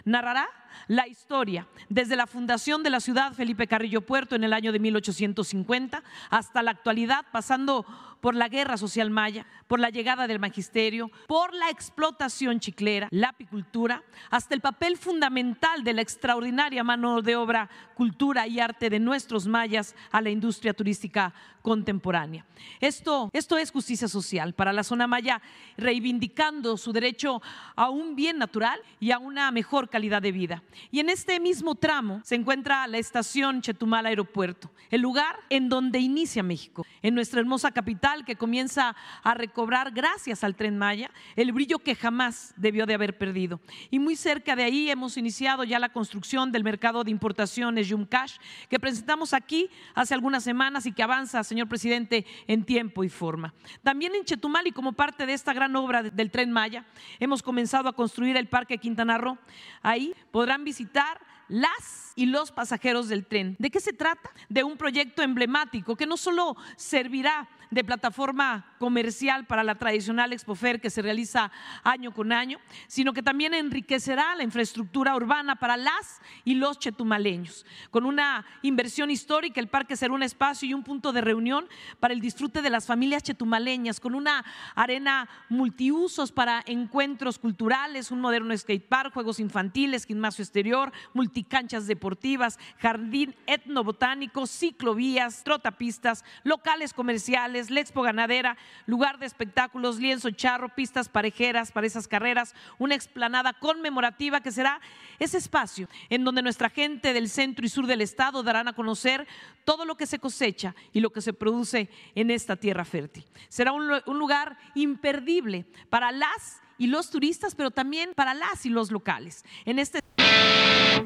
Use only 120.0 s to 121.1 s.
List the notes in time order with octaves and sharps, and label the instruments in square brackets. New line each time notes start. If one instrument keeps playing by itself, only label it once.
[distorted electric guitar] C2 A3